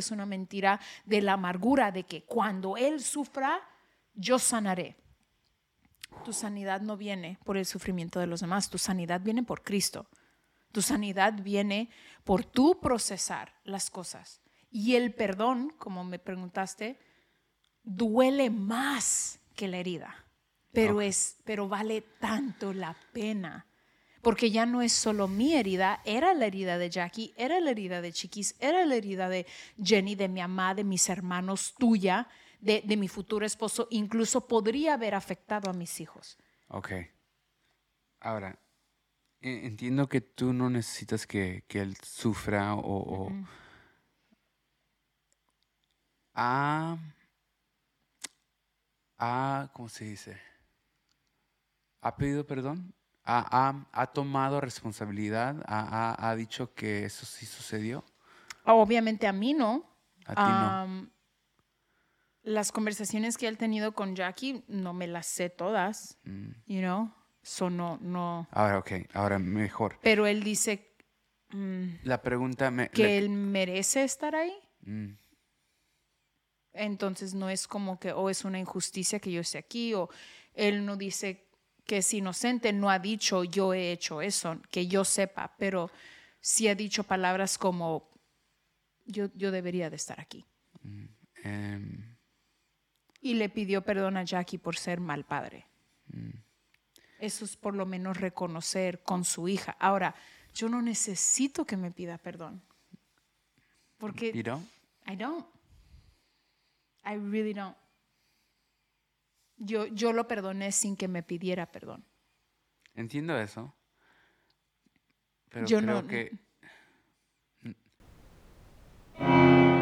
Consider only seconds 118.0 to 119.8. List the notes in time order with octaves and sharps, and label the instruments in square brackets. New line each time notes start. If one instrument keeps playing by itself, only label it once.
[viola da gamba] F2 C#3 E4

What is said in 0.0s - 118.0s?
es una mentira de la amargura de que cuando él sufra, yo sanaré. Tu sanidad no viene por el sufrimiento de los demás, tu sanidad viene por Cristo. Tu sanidad viene por tu procesar las cosas. Y el perdón, como me preguntaste, duele más que la herida pero es, pero vale tanto la pena. Porque ya no es solo mi herida, era la herida de Jackie, era la herida de Chiquis, era la herida de Jenny, de mi mamá, de mis hermanos, tuya, de, de mi futuro esposo, incluso podría haber afectado a mis hijos. Ok. Ahora, e- entiendo que tú no necesitas que, que él sufra o... o- ha, ha- ¿cómo se dice? ¿Ha pedido perdón? ¿Ha, ha- ha tomado responsabilidad? ¿Ha, ha- dicho que eso sí sucedió? Obviamente a mí no. A ti no. Am, Las conversaciones que él ha tenido con Jackie no me las sé todas, Mm. you know, so no, no. Ahora, ok, ahora mejor. Pero él dice mm, La pregunta me... que la- él merece estar ahí. Mm, Entonces no es como que, o es una injusticia que yo esté aquí, o él no dice que es inocente, no ha dicho yo he hecho eso, que yo sepa, pero sí ha dicho palabras como yo, yo debería de estar aquí. em, Y le pidió perdón a Jackie por ser mal padre. Eso es por lo menos reconocer con su hija. Ahora, yo no necesito que me pida perdón. Porque you don't? I don't. I really don't. Yo, yo lo perdoné sin que me pidiera perdón. Entiendo eso. Pero Yo creo no- que